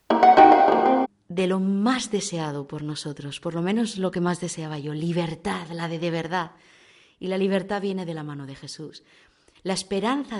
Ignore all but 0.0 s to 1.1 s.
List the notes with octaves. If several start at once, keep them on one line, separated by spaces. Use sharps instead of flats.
A#3 E4
F#5
D#4 F#4 G5
F5
F3 A#3
C4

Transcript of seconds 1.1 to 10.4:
de lo más deseado por nosotros, por lo menos lo que más deseaba yo, libertad, la de de verdad. Y la libertad viene de la mano de Jesús. La esperanza